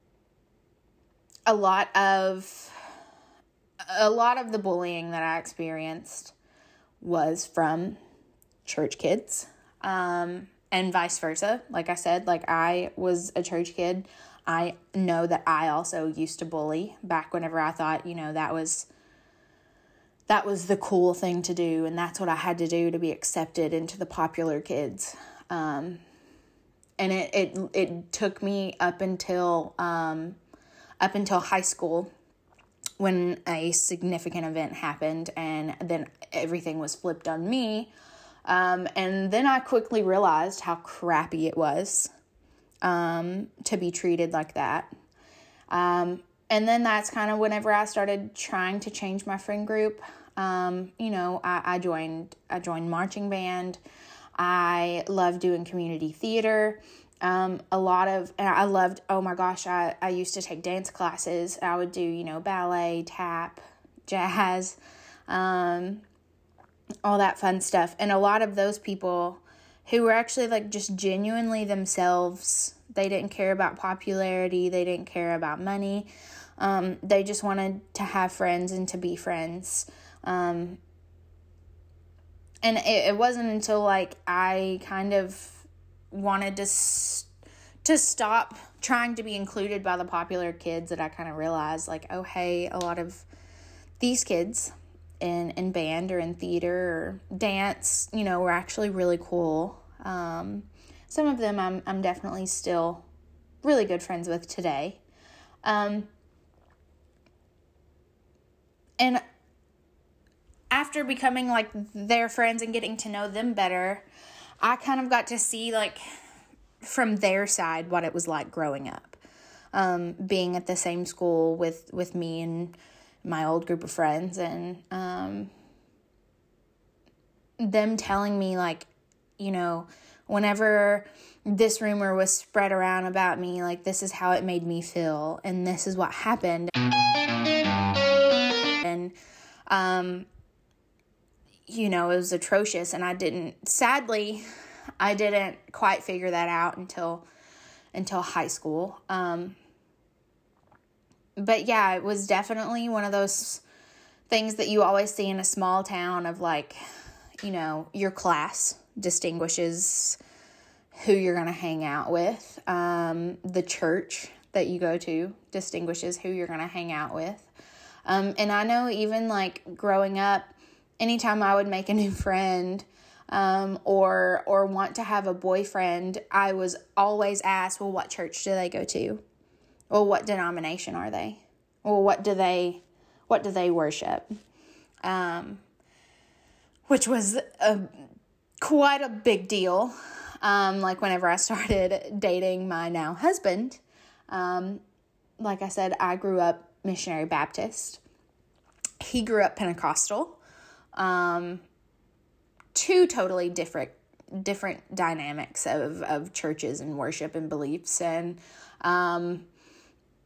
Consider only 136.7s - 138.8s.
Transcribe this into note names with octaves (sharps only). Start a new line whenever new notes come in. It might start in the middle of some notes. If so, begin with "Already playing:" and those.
B2
G#5
D4
A#2
D#4
G2
C#4
B3
A#4
D4